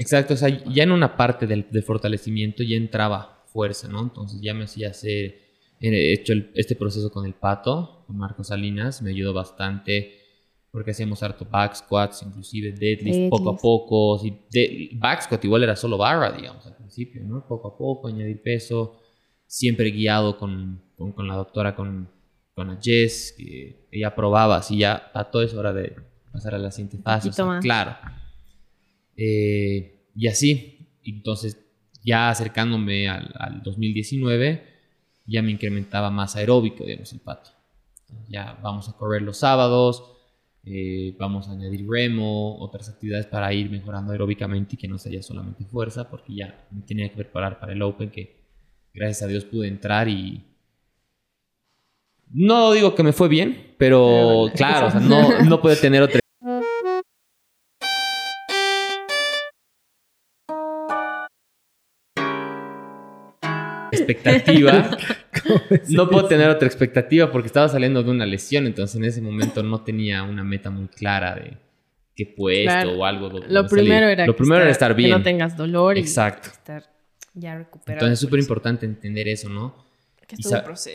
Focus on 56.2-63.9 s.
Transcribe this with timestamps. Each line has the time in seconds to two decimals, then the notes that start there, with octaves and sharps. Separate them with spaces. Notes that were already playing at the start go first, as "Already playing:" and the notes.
56.44 B3
56.60 A#4
56.83 F#4
57.82 G5
58.49 G4
59.08 D5
60.49 D#4
60.89 D5 F#5 G#5
62.17 D3 G#3 C#4 E4 G4 A#4
63.43 D#3 G#3 E4 F#4